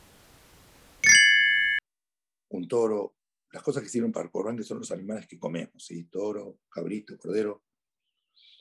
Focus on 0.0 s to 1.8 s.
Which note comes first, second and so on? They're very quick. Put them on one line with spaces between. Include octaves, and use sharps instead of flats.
C#7 A6 C7 G#6 F#7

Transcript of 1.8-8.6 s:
un toro, las cosas que sirven para el que son los animales que comemos, ¿sí? toro, cabrito, cordero,